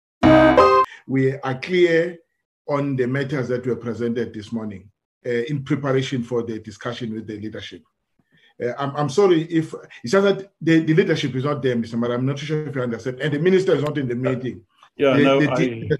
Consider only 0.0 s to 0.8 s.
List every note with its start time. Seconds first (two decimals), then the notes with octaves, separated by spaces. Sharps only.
0.23 C2 D#4
0.57 G4 C5 C6 D#6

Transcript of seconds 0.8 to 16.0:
we are clear on the matters that were presented this morning uh, in preparation for the discussion with the leadership. Uh, I'm, I'm, sorry if it's just that the, the leadership is not there, Mr. Marais. I'm not sure if you understand. And the minister is not in the meeting. Yeah, the, no, the I...